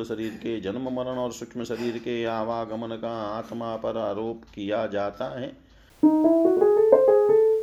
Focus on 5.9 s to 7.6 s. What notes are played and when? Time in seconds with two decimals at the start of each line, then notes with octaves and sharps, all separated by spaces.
6.03 D#4
6.24 E4
6.45 F#4
6.57 F#4
6.61 G#4
6.76 A4
6.92 C5
7.08 G#4
7.29 A4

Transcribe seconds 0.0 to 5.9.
शरीर के जन्म, मरण और सूक्ष्म शरीर के आवागमन का आत्मा पर आरोप किया जाता है।